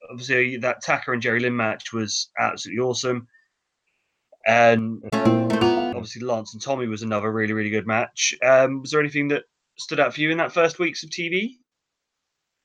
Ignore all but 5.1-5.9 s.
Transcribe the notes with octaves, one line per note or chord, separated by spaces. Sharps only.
A3 C#4 F4
A#2 C4 E4
A3 C5
B3 F4 A#5 F7
F5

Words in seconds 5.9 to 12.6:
obviously, Lance and Tommy was another really, really good match. Um, was there anything that stood out for you in that first weeks of TV?